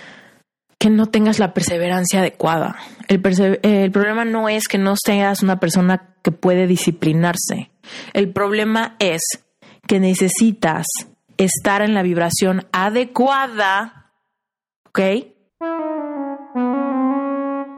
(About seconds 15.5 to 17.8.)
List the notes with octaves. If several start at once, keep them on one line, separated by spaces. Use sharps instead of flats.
E4
D#4
D4
C#4
B3
C#4
C4
C#4